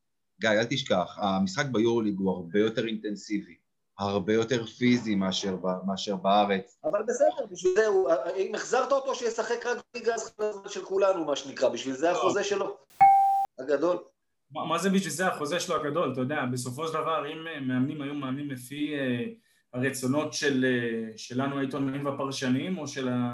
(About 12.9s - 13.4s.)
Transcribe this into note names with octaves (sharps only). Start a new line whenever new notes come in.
G5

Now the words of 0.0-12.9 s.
גיא, אל תשכח, המשחק ביורוליג הוא הרבה יותר אינטנסיבי, הרבה יותר פיזי מאשר, מאשר בארץ. אבל בסדר, בשביל זה, אם החזרת אותו שישחק רק בליגה הזמן של כולנו, מה שנקרא, בשביל זה החוזה שלו,